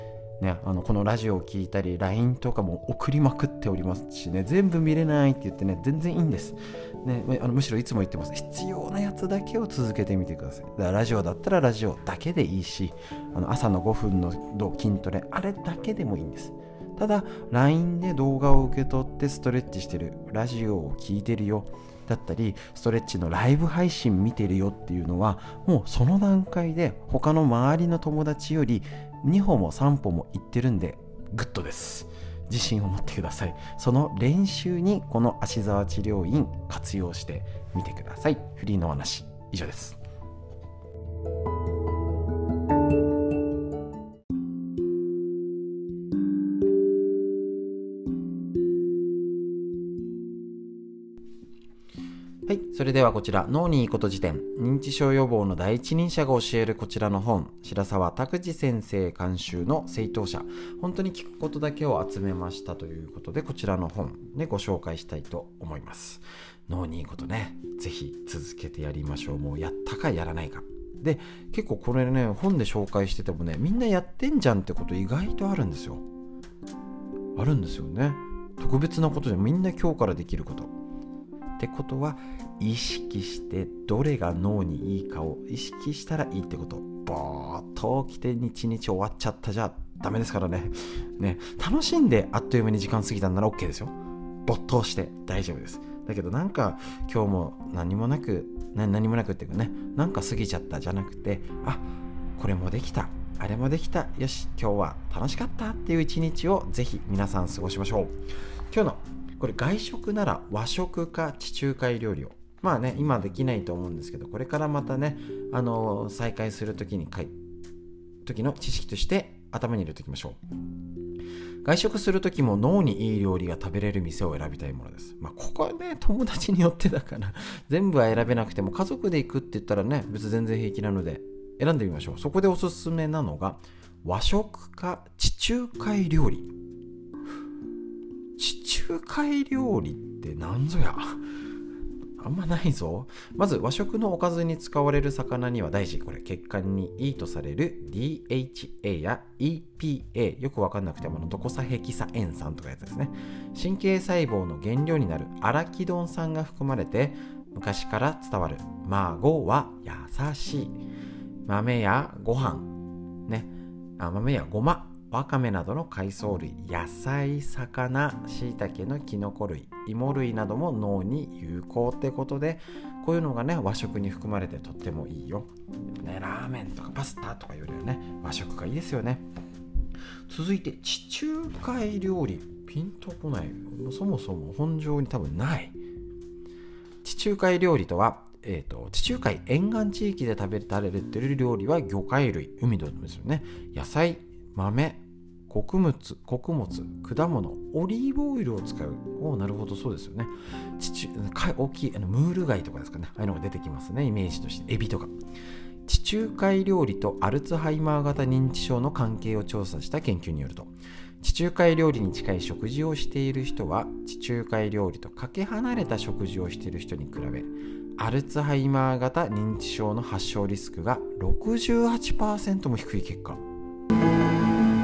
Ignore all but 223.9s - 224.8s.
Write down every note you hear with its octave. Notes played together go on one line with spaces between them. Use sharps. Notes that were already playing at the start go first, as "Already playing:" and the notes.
Already playing: A2 E3
E3
E3
A2
A2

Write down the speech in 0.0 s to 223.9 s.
ね、あのこのラジオを聴いたり LINE とかも送りまくっておりますしね全部見れないって言ってね全然いいんです、ね、あのむしろいつも言ってます。必要なやつだけを続けてみてください。だからラジオだったらラジオだけでいいし あの朝の5分の筋トレあれだけでもいいんです。ただ LINE で動画を受け取ってストレッチしてるラジオを聴いてるよ だったりストレッチのライブ配信見てるよっていうのはもうその段階で他の周りの友達より 2歩も3歩も行ってるんで グッドです。自信を持ってください。その練習にこの芦沢治療院活用してみてください。フリーのお話以上です。それではこちら、脳にいいこと辞典、認知症予防の第一人者が教えるこちらの本、白沢拓司先生監修の正当者、本当に聞くことだけを集めましたということで、こちらの本でご紹介したいと思います。脳にいいことね、ぜひ続けてやりましょう。もうやったかやらないか。で、結構これね、本で紹介しててもね、みんなやってんじゃんってこと意外とあるんですよ。あるんですよね。特別なことでみんな今日からできること。ってことは意識してどれが脳にいいかを意識したらいいってこと。ぼーっと起きて日終わっちゃったじゃダメですからね。ね。楽しんであっという間に時間過ぎたんなら OK ですよ。没頭して大丈夫です。だけどなんか今日も何もなく何もなくっていうかね。なんか過ぎちゃったじゃなくてあこれもできた。あれもできた。よし今日は楽しかったっていう一日をぜひ皆さん過ごしましょう。今日のこれ外食なら和食か地中海料理をまあね今できないと思うんですけどこれからまたねあの再開する時にかい時の知識として頭に入れておきましょう外食する時も脳にいい料理が食べれる店を選びたいものです。まあ、ここはね、友達によってだから全部は選べなくても、家族で行くって言ったらね、別に全然平気なので、選んでみましょう。そこでおすすめなのが、和食か地中海料理。地中海料理って何ぞやあんまないぞ。まず和食のおかずに使われる魚には大事。これ血管にいいとされる DHA や EPA。よくわかんなくてもドコサヘキサ塩酸とかやつですね。神経細胞の原料になるアラキドン酸が含まれて昔から伝わる孫は優しい。豆やご飯、ね、あ豆やごまわかめなどの海藻類野菜魚しいたけのきのこ類芋類なども脳に有効ってことでこういうのがね和食に含まれてとってもいいよ、ね、ラーメンとかパスタとかよりはね和食がいいですよね。続いて地中海料理。ピンとこない。そもそも本上に多分ない。地中海料理とはえーと、地中海沿岸地域で食べられてる料理は魚介類海のですよね。野菜豆穀物穀物果物オリーブオイルを使う。おなるほどそうですよね。地中大きいあのムール貝とかですかね。ああいうのが出てきますねイメージとして。エビとか。地中海料理とアルツハイマー型認知症の関係を調査した研究によると。地中海料理に近い食事をしている人は地中海料理とかけ離れた食事をしている人に比べ アルツハイマー型認知症の発症リスクが68%も低い結果。